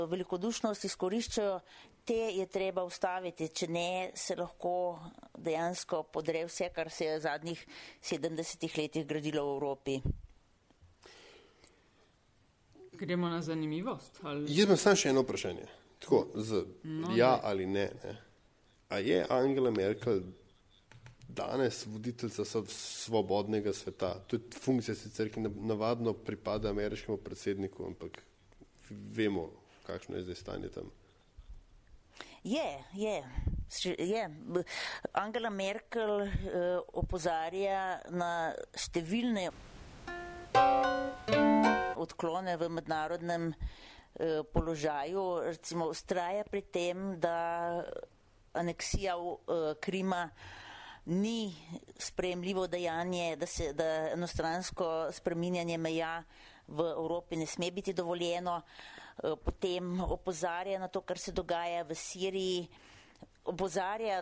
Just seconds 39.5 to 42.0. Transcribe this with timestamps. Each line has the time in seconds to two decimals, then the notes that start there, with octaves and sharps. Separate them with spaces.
40.07 F4
40.55 C#4 G4 C5 E5
40.83 F#5 C6
41.28 A3 D4
41.63 F#4 A#4 C5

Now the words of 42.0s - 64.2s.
odklone v mednarodnem Eh, položaju, recimo ustraja pri tem, da aneksija uh, Krima ni sprejemljivo dejanje, da se da enostransko spreminjanje meja v Evropi ne sme biti dovoljeno, uh, potem opozarja na to, kar se dogaja v Siriji, opozarja,